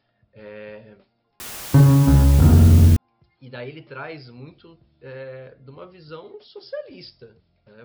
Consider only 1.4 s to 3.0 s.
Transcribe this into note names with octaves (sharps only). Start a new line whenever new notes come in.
C#3
C#2
F1 D#2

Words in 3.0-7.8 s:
e daí ele traz muito é, de uma visão socialista. Né?